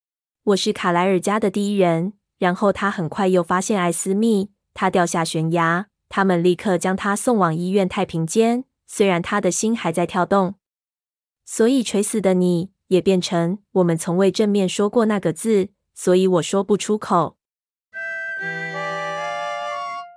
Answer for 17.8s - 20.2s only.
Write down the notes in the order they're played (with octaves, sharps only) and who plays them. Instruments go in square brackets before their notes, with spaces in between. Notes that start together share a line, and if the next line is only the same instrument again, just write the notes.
[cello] E5 [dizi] G6
[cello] E3 G4
[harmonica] D5 [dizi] G#5
[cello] F5
[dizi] C#6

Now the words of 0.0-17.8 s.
我是卡莱尔家的第一人。然后他很快又发现艾斯密，他掉下悬崖。他们立刻将他送往医院太平间，虽然他的心还在跳动。所以垂死的你也变成我们从未正面说过那个字，所以我说不出口。